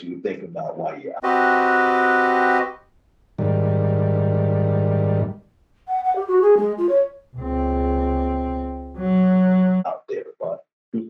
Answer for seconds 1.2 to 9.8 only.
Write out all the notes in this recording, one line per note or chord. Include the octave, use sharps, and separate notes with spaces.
C4 F#4 G4 B4 D#5
G#2 D#3 G3
F#5
F#5
G4
F#4
G#4
G#3
F4
C#5
C#2 C4
F#3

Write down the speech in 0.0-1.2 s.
you think about while you're